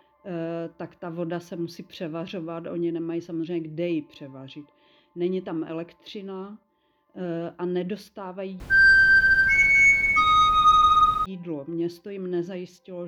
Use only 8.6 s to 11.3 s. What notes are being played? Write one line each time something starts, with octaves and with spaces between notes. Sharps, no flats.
G6
C#7
D#6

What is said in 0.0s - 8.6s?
Eh, tak ta voda se musí převařovat. Oni nemají samozřejmě kde ji převařit. Není tam elektřina eh, a nedostávají